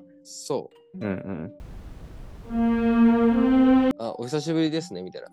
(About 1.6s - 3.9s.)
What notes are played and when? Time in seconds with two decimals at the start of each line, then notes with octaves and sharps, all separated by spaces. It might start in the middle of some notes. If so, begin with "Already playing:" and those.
2.50 A#3
3.39 C4